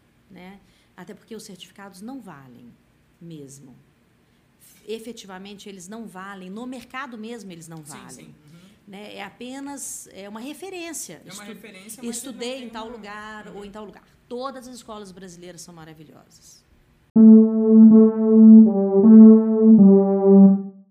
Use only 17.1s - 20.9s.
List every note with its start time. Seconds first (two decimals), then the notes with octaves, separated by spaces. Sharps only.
17.16 A3
17.91 A3
18.66 G3
19.03 A3
19.78 G3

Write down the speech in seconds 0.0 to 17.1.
né? Até porque os certificados não valem mesmo. Efetivamente, eles não valem. No mercado mesmo, eles não valem. Sim, sim. Uhum. Né? É apenas é uma referência. É uma Estu referência, Estudei em tal uma... lugar uhum. ou em tal lugar. Todas as escolas brasileiras são maravilhosas.